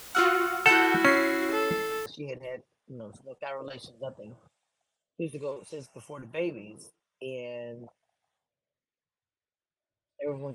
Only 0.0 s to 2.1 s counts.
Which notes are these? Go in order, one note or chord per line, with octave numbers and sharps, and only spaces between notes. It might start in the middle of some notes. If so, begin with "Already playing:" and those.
F4 F#4 F#5 E6 F6
E4 F#4 A4 F#5 G6
C#4 C7
A4